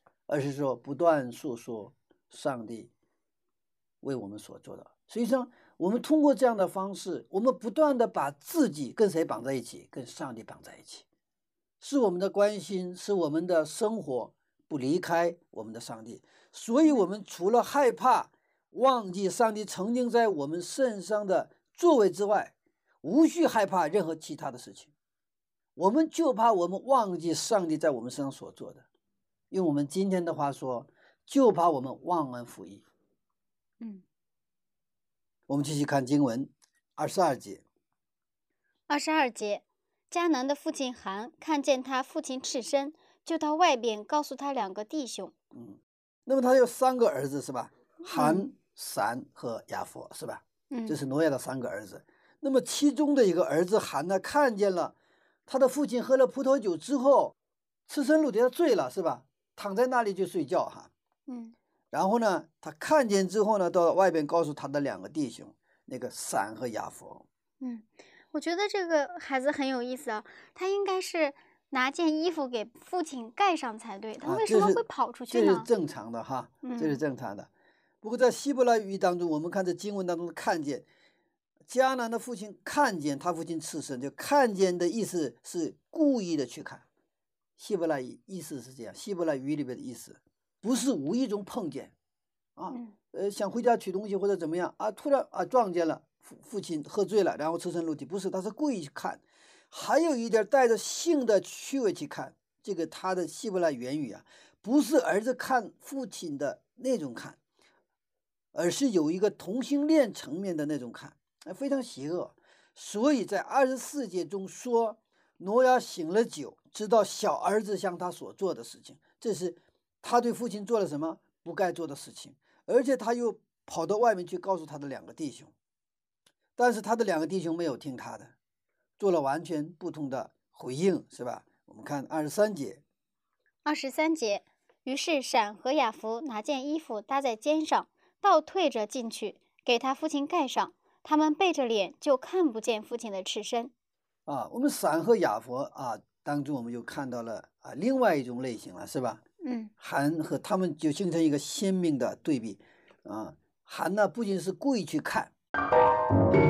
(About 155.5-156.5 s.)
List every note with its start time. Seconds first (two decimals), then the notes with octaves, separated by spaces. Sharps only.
155.54 D6 G6
155.72 B4 D#5 G5 A5 A#5 G6
155.85 C6
156.10 A1 F#2 A2
156.33 D#3 G3 A5 C#7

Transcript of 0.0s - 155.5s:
而是说不断诉说上帝。为我们所做的，实际上，我们通过这样的方式，我们不断的把自己跟谁绑在一起，跟上帝绑在一起，是我们的关心，是我们的生活不离开我们的上帝。所以，我们除了害怕忘记上帝曾经在我们身上的作为之外，无需害怕任何其他的事情。我们就怕我们忘记上帝在我们身上所做的。用我们今天的话说，就怕我们忘恩负义。嗯，我们继续看经文，二十二节。二十二节，迦南的父亲韩看见他父亲赤身，就到外边告诉他两个弟兄。嗯，那么他有三个儿子是吧？韩、闪和亚佛是吧？嗯，这是挪亚的三个儿子。那么其中的一个儿子韩呢，看见了他的父亲喝了葡萄酒之后，赤身露体，他醉了是吧？躺在那里就睡觉哈。嗯。然后呢，他看见之后呢，到外边告诉他的两个弟兄，那个闪和亚佛。嗯，我觉得这个孩子很有意思啊，他应该是拿件衣服给父亲盖上才对，他为什么会跑出去呢？这是正常的哈，这是正常的。不过在希伯来语当中，我们看这经文当中看见迦南的父亲看见他父亲刺身，就看见的意思是故意的去看。希伯来语意思是这样，希伯来语里边的意思。不是无意中碰见，啊，呃，想回家取东西或者怎么样啊，突然啊撞见了父父亲喝醉了，然后赤身露体，不是，他是故意去看。还有一点带着性的趣味去看，这个他的希伯来原语啊，不是儿子看父亲的那种看，而是有一个同性恋层面的那种看，非常邪恶。所以在二十四节中说，挪亚醒了酒，知道小儿子向他所做的事情，这是。他对父亲做了什么不该做的事情，而且他又跑到外面去告诉他的两个弟兄，但是他的两个弟兄没有听他的，做了完全不同的回应，是吧？我们看二十三节。二十三节，于是闪和雅弗拿件衣服搭在肩上，倒退着进去，给他父亲盖上。他们背着脸，就看不见父亲的赤身。啊，我们闪和雅弗啊当中，我们就看到了啊另外一种类型了，是吧？嗯，韩和他们就形成一个鲜明的对比，啊，韩呢不仅是故意去看，